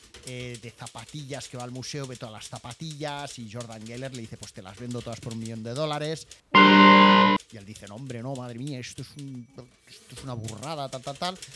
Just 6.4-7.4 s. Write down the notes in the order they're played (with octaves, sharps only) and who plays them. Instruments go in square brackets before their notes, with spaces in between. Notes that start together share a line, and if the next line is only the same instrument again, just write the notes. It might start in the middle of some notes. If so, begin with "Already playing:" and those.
[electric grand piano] G3 F#6 [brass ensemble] D4 [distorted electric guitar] A#4 C5 [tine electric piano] C6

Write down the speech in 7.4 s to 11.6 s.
Y él dice, no, hombre, no, madre mía, esto es, un- esto es una burrada, tal, tal, tal.